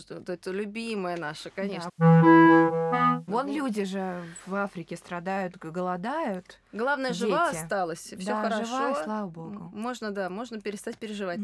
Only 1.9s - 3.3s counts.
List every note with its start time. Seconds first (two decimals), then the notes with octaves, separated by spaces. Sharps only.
2.00 E3
2.23 E3 E4
2.46 E3
2.69 E3
2.92 B3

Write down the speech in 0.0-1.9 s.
Это, это любимая наша, конечно.